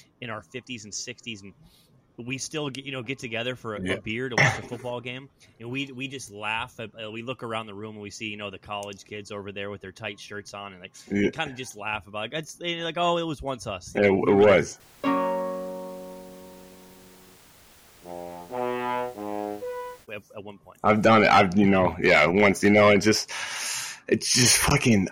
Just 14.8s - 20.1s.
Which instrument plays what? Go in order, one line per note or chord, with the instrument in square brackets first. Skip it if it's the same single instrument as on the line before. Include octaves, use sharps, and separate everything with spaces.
[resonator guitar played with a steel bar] F#3 A#3 C#4 C#5
[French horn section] F2
B2
G#2
B4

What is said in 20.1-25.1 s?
at, at one point I've done it. I've you know, yeah, once you know, it just it's just fucking.